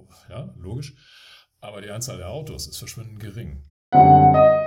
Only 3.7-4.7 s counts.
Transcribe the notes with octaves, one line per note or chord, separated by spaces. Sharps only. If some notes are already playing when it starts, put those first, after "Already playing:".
F#2 D3 G3 C4 F#5
D#5